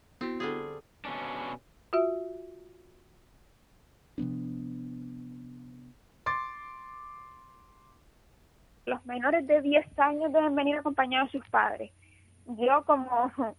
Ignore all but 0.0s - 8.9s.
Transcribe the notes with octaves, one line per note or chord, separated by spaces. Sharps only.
B3 C4 E4 F#4
D3 G3 G#4
B2 C#4 D4
F4 F#4 E5
C3 F3 B3 D4
C6 D6 A6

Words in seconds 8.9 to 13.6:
los menores de 10 años deben venir acompañados de sus padres. Yo como,